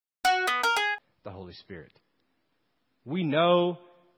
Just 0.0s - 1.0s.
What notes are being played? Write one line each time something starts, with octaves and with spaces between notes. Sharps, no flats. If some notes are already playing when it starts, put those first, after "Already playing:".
F#4
B3
A#4
G#4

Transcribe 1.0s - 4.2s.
the Holy Spirit. We know.